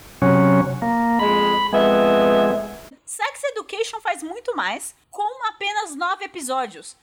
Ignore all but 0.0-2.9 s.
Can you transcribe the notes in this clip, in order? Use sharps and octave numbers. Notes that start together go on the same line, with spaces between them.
C3 F#3 C#4
A#3
F2 G#3 B5
F2 G#3 B3 E5